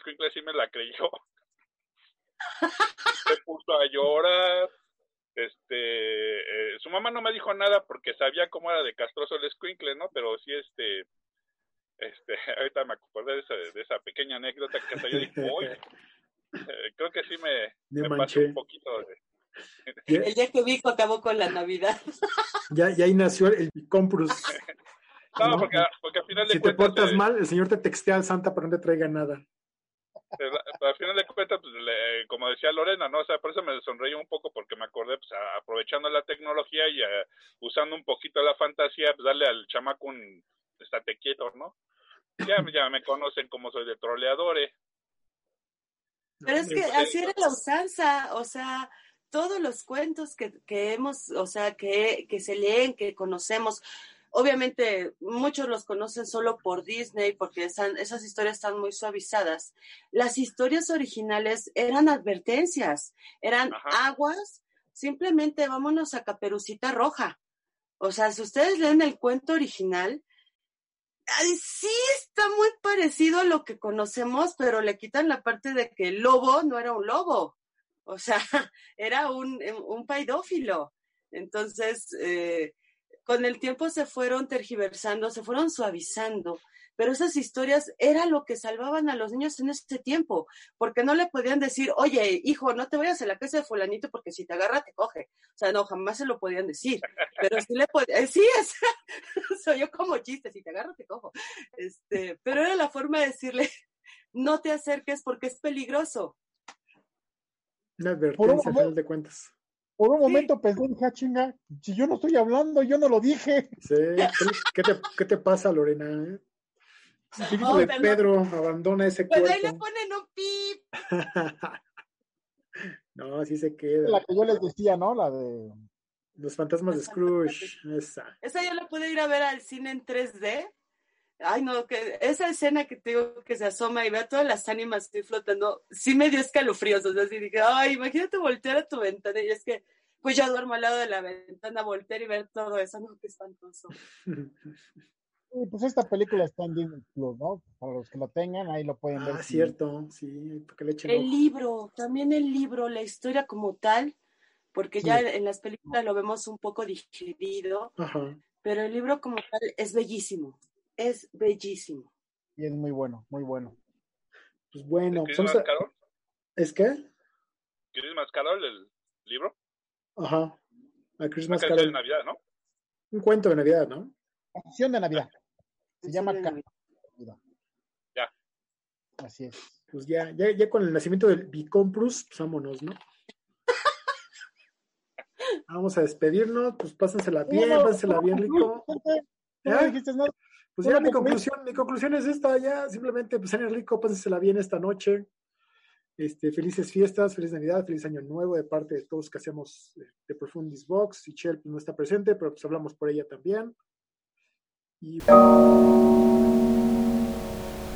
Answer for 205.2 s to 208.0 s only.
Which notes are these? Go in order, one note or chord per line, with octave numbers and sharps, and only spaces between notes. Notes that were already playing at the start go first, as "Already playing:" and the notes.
A2 D#3 F#3 A#3 D5 D#6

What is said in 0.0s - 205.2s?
escuincle sí me la creyó. Se puso a llorar. Este, eh, su mamá no me dijo nada porque sabía cómo era de castroso el escuincle, ¿no? Pero sí, este, este, ahorita me acordé de esa, de esa pequeña anécdota que hasta yo dije. Eh, creo que sí me, Me me manché. pasé un poquito. de- Ya, El día que Vico acabó con la Navidad. ya, ya ahí nació el Comprus. No, No. porque, porque al final de Si te cuentas, portas eh, mal, el señor te textea al Santa para no te traiga nada. eh, al final de cuentas, pues, le- como decía Lorena, ¿no? O sea, por eso me sonreí un poco porque me acordé, pues, a- aprovechando la tecnología y eh, usando un poquito la fantasía, pues, darle al chamaco un estate quieto, ¿no? Ya, ya me conocen como soy de troleadores. Pero es que así era la usanza, o sea, todos los cuentos que, que hemos, o sea, que, que se leen, que conocemos, obviamente muchos los conocen solo por Disney porque están, esas historias están muy suavizadas. Las historias originales eran advertencias, eran Ajá. aguas, simplemente vámonos a Caperucita Roja. O sea, si ustedes leen el cuento original, sí está muy parecido a lo que conocemos, pero le quitan la parte de que el lobo no era un lobo. O sea, era un, un paidófilo. Entonces, eh, con el tiempo se fueron tergiversando, se fueron suavizando, pero esas historias era lo que salvaban a los niños en ese tiempo, porque no le podían decir, oye, hijo, no te vayas a la casa de fulanito porque si te agarra te coge. O sea, no, jamás se lo podían decir, pero sí le podían, sí, es, soy yo como chiste, si te agarro te cojo. Este, pero era la forma de decirle, no te acerques porque es peligroso. Una advertencia al final de cuentas. Por un momento pensé, dije, "Ah, chinga, si yo no estoy hablando, yo no lo dije. Sí, ¿qué te, qué te pasa, Lorena? Espíritu No, de Pedro abandona ese Pues ahí le cuerpo. ponen un pip. no, así se queda. La que yo les decía, ¿no? La de. Los fantasmas de Los fantasmas de Scrooge. Esa. Esa yo la pude ir a ver al cine en 3D. Ay, no, que esa escena que te digo que se asoma y ve a todas las ánimas así flotando, sí me dio escalofríos. O sea, así dije, ay, imagínate voltear a tu ventana y es que, pues yo duermo al lado de la ventana, voltear y ver todo eso, no, qué espantoso. Sí, pues esta película está en Disney Plus, ¿no? Para los que lo tengan, ahí lo pueden ver. Ah, si- cierto, sí, porque le echen El ojo. libro, también el libro, la historia como tal, porque Sí. ya en las películas lo vemos un poco digerido, Ajá. pero el libro como tal es bellísimo, es bellísimo. Y es muy bueno, muy bueno. Pues bueno, ¿Chris pues a- Mascarol? ¿Es que? ¿Chris Mascarol, el libro? Ajá. A Una Christmas canción de. Navidad, ¿no? Un cuento de Navidad, ¿no? Acción de Navidad. Se llama de Ca- Navidad. Navidad. Ya. Así es. Pues ya, ya, ya con el nacimiento del Bicomprus, pues vámonos, ¿no? Vamos a despedirnos, pues pásensela bien, No, no, pásensela bien rico. nada. Pues ya mi conclusión, mi conclusión es esta, ya simplemente pues en rico, pásensela bien esta noche. Este, felices fiestas, feliz Navidad, feliz año nuevo de parte de todos que hacemos eh, de Profundis Box. Y Chel pues, no está presente, pero pues hablamos por ella también. Y